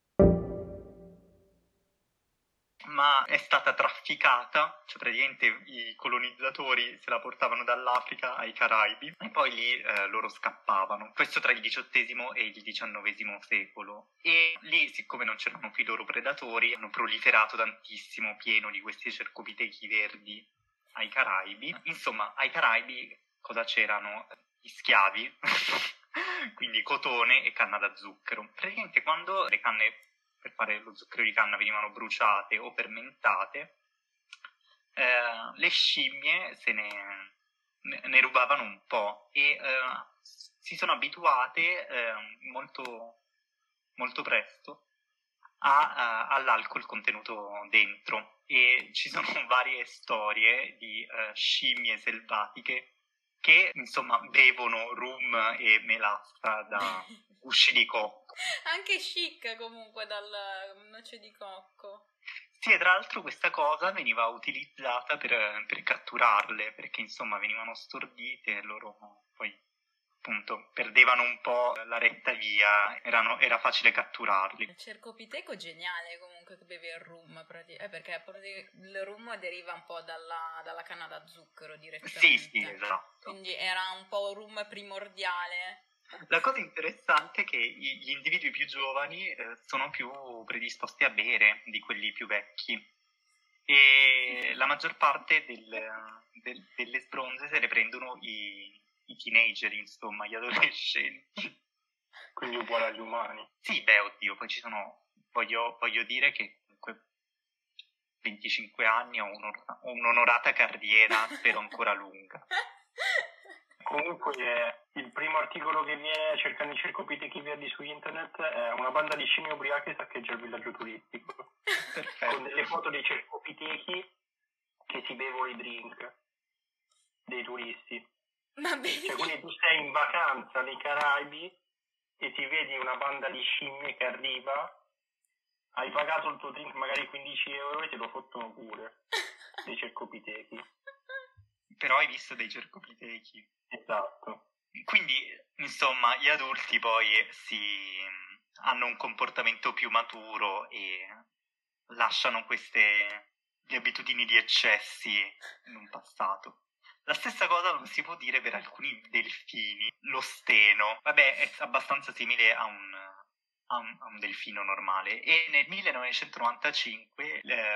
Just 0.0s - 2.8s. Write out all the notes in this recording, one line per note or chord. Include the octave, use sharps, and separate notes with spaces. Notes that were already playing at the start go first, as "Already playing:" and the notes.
A#1 F2 G3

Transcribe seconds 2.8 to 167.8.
ma è stata trafficata, cioè praticamente i colonizzatori se la portavano dall'Africa ai Caraibi e poi lì eh, loro scappavano. Questo tra il XVIII e il XIX secolo. E lì, siccome non c'erano più i loro predatori, hanno proliferato tantissimo, pieno di questi cercopitechi verdi ai Caraibi. Insomma, ai Caraibi cosa c'erano? Gli schiavi. quindi cotone e canna da zucchero. Praticamente quando le canne per fare lo zucchero di canna venivano bruciate o fermentate, eh, le scimmie se ne, ne, rubavano un po' e eh, si sono abituate eh, molto, molto presto ha uh, all'alcol contenuto dentro. E ci sono varie storie di uh, scimmie selvatiche che insomma bevono rum e melassa da usci di cocco. Anche chic comunque dal noce di cocco. Sì, e tra l'altro questa cosa veniva utilizzata per, per catturarle, perché insomma venivano stordite e loro poi appunto perdevano un po' la retta via, erano, era facile catturarli. Il cercopiteco geniale comunque che beve il rum, eh, perché il rum deriva un po' dalla, dalla canna da zucchero direttamente. Sì, sì, esatto. Quindi era un po' un rum primordiale. La cosa interessante è che gli individui più giovani eh, sono più predisposti a bere di quelli più vecchi e la maggior parte del, del, delle sbronze se le prendono i, i teenager, insomma, gli adolescenti. Quindi uguale agli umani. Sì, beh, oddio, poi ci sono, voglio, voglio dire che comunque 25 anni ho, ho un'onorata carriera, spero ancora lunga. Comunque il primo articolo che viene cercando i cercopitechi verdi su internet è una banda di scimmie ubriache saccheggia il villaggio turistico. Perfetto. Con delle foto dei cercopitechi che si bevono i drink dei turisti. Cioè, quindi tu sei in vacanza nei Caraibi e ti vedi una banda di scimmie che arriva, hai pagato il tuo drink magari 15 euro e te lo fottono pure dei cercopitechi. Però hai visto dei cercopitechi. Esatto. Quindi, insomma, gli adulti poi si hanno un comportamento più maturo e lasciano queste abitudini di eccessi in un passato. La stessa cosa si può dire per alcuni delfini. Lo steno, vabbè, è abbastanza simile a un, a un, a un delfino normale. E nel 1995 eh,